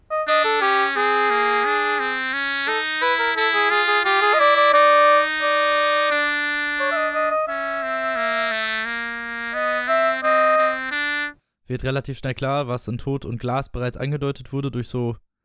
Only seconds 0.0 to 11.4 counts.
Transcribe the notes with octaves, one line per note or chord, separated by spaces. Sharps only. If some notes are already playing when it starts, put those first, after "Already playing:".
D#5
D4 D#5
A4
C#4 G4
C4 G#4
A#3
D4
C4
C#4
D#4 A4
E4 B4
A#4
E4 A4
G#4
F4 G#4
G#4
F4 G4
G#4
D#5
E4 D5
D5
D#4 D5
D5
D4
C#5
E5
D#5
D#5
D#5
C#4 E5
C4
A#3
A3
A#3
B3 D#5
C4 E5
C4 D#5
C4
D4